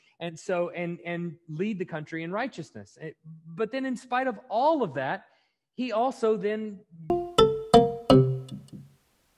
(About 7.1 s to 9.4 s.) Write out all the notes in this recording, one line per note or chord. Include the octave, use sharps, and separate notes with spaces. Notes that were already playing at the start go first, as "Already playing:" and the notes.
Already playing: F4
A4
A#3
C3